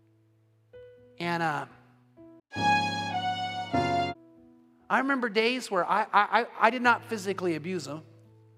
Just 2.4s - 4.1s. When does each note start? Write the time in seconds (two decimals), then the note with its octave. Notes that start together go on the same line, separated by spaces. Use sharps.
2.55 G#2 F3 A#3 C#4 G#5
3.14 F#5
3.73 F#2 C#3 F#3 B3 F4 F5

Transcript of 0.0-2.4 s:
And uh,